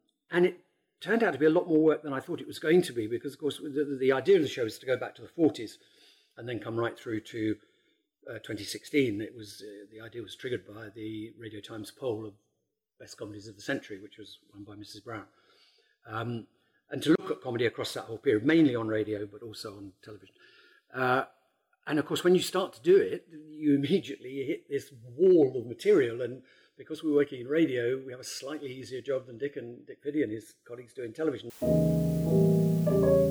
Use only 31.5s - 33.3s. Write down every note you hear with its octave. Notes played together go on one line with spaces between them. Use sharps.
D#2 C#3 E3 G#3 D#5
A2 E3 G3 A#3
E2 C#3 E3 G3 D5
C#5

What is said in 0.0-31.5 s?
and it turned out to be a lot more work than I thought it was going to be because, of course, the, the idea of the show is to go back to the 40s and then come right through to uh, 2016. It was uh, the idea was triggered by the Radio Times poll of best comedies of the century, which was run by Mrs. Brown, um, and to look at comedy across that whole period, mainly on radio but also on television. Uh, and of course, when you start to do it, you immediately hit this wall of material and because we're working in radio, we have a slightly easier job than Dick and Dick Fiddy and his colleagues do in television.